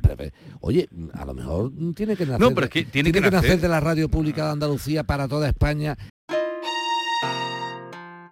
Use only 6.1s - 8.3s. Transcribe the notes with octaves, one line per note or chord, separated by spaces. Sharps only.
E4 F4 D#5
A#5
C3 F3 A#3
F3